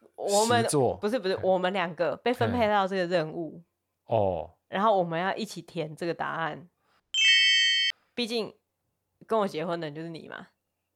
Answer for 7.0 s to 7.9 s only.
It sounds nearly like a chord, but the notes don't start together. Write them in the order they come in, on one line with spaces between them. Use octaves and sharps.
G7 E7 C#7 B6 A#6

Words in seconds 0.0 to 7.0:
我们不是不是，我们两个被分配到这个任务哦，然后我们要一起填这个答案。